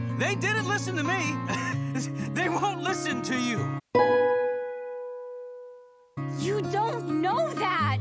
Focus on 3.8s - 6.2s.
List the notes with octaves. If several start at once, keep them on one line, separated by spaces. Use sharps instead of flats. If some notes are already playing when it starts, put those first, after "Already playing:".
B4 G#5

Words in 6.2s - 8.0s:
You don't know that!